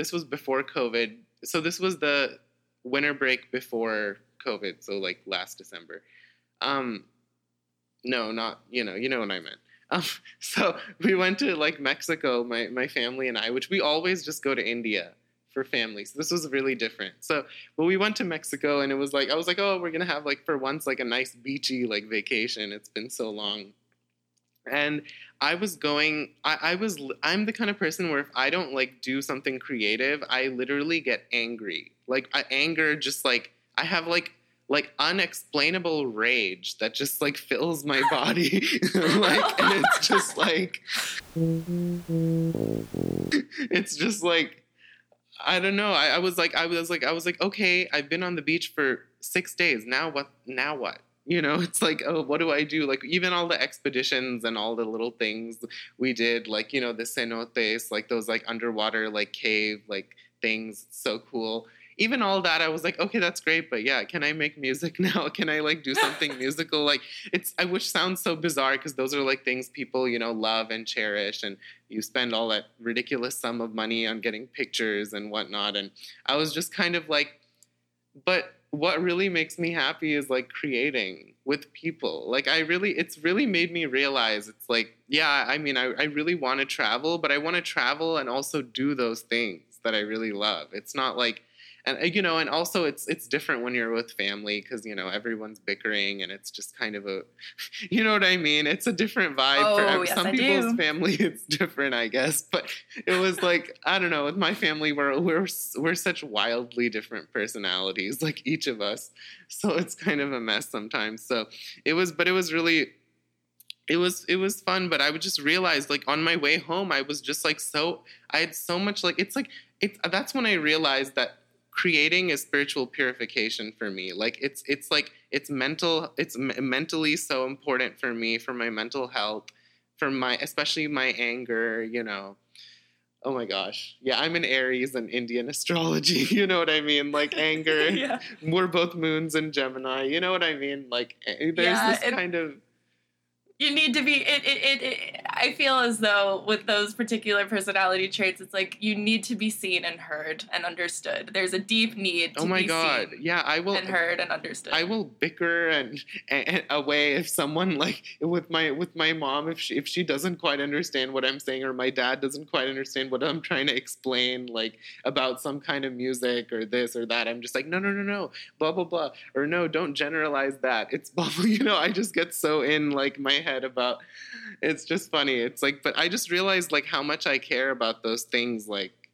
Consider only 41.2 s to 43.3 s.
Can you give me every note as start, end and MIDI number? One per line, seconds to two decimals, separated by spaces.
41.36 41.58 52
41.67 41.96 53
42.09 42.50 52
42.54 42.79 33
42.92 43.27 29